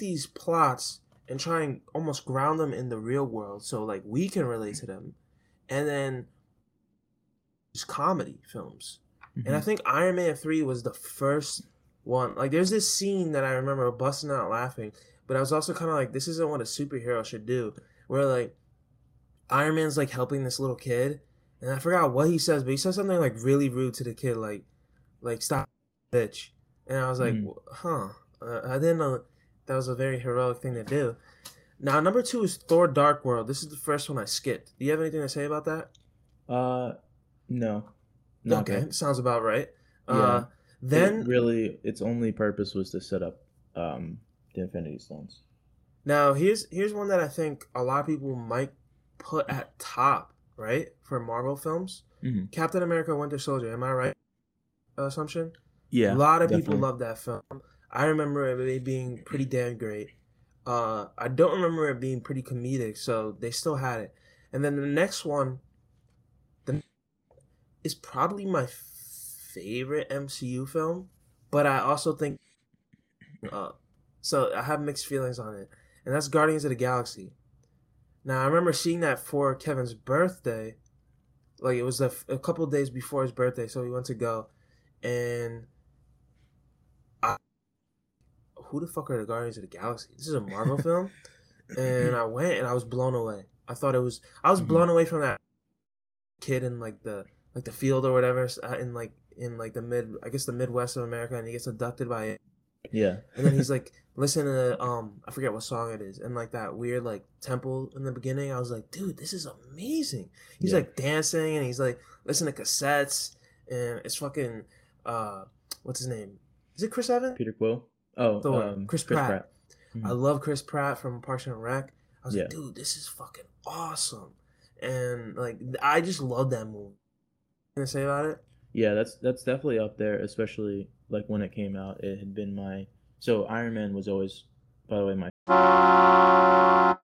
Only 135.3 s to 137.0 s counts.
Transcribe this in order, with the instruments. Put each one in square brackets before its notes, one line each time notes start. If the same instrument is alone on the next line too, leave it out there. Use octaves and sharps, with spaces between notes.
[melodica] F#3 C#4 F4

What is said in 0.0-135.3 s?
these plots and try and almost ground them in the real world so like we can relate to them and then just comedy films and I Mhm. think Iron Man 3 was the first one. Like, there's this scene that I remember busting out laughing, but I was also kind of like, this isn't what a superhero should do. Where, like, Iron Man's, like, helping this little kid, and I forgot what he says, but he says something, like, really rude to the kid, like, like, stop, bitch. And I was like, Mhm. huh. Uh, I didn't know that was a very heroic thing to do. Now, number two is Thor Dark World. This is the first one I skipped. Do you have anything to say about that? uh, no. Okay, good. sounds about right. Yeah. Uh, then It really, its only purpose was to set up um the Infinity Stones. Now here's here's one that I think a lot of people might put at top, right? For Marvel films. Mhm. Captain America Winter Soldier, am I right? Assumption? Yeah, a lot of people love that film. I remember it being pretty damn great. Uh I don't remember it being pretty comedic, so they still had it. And then the next one the is probably my favorite MCU film, but I also think uh, so I have mixed feelings on it, and that's Guardians of the Galaxy. Now I remember seeing that for Kevin's birthday, like it was a, a couple days before his birthday, so we went to go, and who the fuck are the Guardians of the Galaxy? This is a Marvel film, and I went and I was blown away. I thought it was I was Mhm. blown away from that kid in like the like the field or whatever uh, in like in like the mid I guess the Midwest of America, and he gets abducted by it. Yeah, and then he's like listening to um I forget what song it is and like that weird like temple in the beginning I was like dude this is amazing he's Yeah. like dancing and he's like listening to cassettes and it's fucking uh what's his name is it Chris Evans Peter Quill. Oh, Thor, um, Chris Pratt. Mhm. I love Chris Pratt from Parks and Rec I was like dude this is fucking awesome and like I just love that movie gonna say about it Yeah, that's that's definitely up there, especially like when it came out. It had been my so Iron Man was always, by the way, my